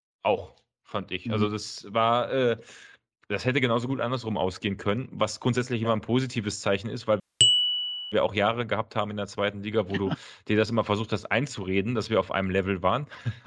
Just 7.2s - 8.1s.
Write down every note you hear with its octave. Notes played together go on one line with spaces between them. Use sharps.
F#7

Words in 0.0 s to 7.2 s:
Auch, fand ich. Also mhm. Also das war... Äh, das hätte genauso gut andersrum ausgehen können, was grundsätzlich immer ein positives Zeichen ist, weil